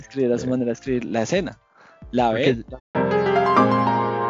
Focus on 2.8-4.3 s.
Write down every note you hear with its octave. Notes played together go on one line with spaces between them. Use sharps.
F2 C3 G3 A#4
G#4
G4
F5
C6
A#2 G#3 C4 D6
C6
A#5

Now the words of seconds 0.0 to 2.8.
Escribiera su manera de escribir la escena. La vez.